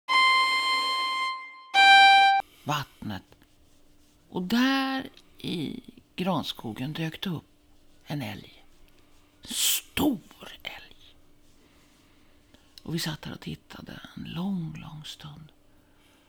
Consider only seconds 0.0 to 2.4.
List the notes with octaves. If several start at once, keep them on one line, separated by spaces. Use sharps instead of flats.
C6
G5